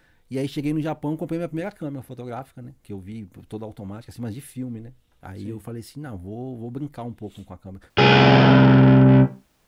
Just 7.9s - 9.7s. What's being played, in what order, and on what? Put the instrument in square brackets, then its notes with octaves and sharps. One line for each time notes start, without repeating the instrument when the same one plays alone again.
[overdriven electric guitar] C2 G#4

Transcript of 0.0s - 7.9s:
E aí cheguei no Japão, comprei minha primeira câmera fotográfica, né? Que eu vi toda automática, assim, mas de filme, né? Aí Sim. eu falei assim, não, vou, vou brincar um pouco com a câmera.